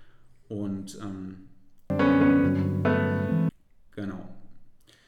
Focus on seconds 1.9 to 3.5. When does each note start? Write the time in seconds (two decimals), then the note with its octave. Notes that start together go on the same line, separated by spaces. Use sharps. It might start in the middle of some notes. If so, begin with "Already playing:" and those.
Already playing: F#2 D3 G3 C4 D4
1.99 B3 C#4
2.21 B3 C#4
2.43 G2 D3 F#3
2.85 A3 B3
3.28 E3 G#3 C4